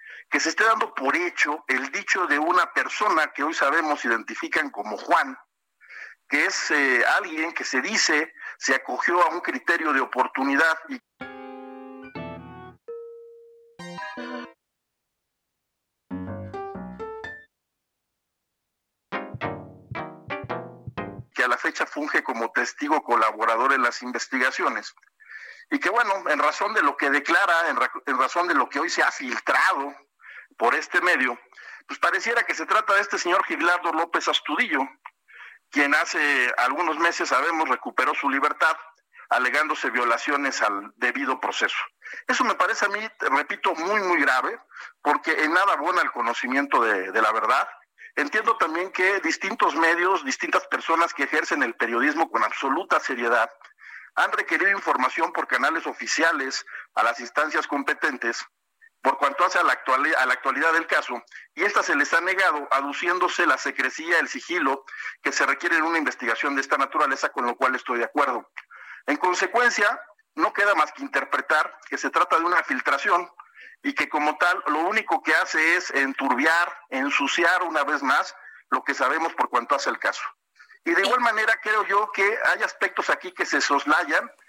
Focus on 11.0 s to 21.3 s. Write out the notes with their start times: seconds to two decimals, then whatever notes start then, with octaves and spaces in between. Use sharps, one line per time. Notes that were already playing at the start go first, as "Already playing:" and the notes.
11.21 C4 G4 G#4 F6 G#6 C#7
12.02 F#6 D7
12.15 F2 B2 E3 A4 D5 E5
12.39 F#4
12.88 A#4
13.79 F3 G5 A#5 C6
13.98 D#5 B5 G#6
14.17 B3 E4 A#4 C5 D5 F#6
16.11 F#2
16.27 G1
16.54 G4
16.75 B1
16.99 A4
17.24 A6
19.12 G3 G#3 C4 D#4 F4 C#5
19.41 F#2 A2 D3 A#3 D#4 E5
19.95 D#3 F#3 A#3 E4
20.30 C#4 D4 G4 C#5 D5
20.50 B2 E3 F3 A3 A#3
20.98 A#1 G2 G#3 C5 D#5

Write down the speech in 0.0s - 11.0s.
que se esté dando por hecho el dicho de una persona que hoy sabemos identifican como Juan, que es eh, alguien que se dice se acogió a un criterio de oportunidad y